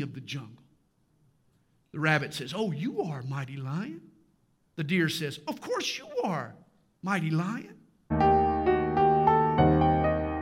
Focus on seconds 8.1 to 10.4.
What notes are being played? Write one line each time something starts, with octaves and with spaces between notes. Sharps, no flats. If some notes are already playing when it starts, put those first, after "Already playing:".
Already playing: D#2 D#3 A3
G4
F#4
G4
A4
D#2 D#3 G3 C4 F#5
G5
D#5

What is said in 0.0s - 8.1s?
of the jungle? The rabbit says, Oh, you are, mighty lion. The deer says, Of course you are, mighty lion.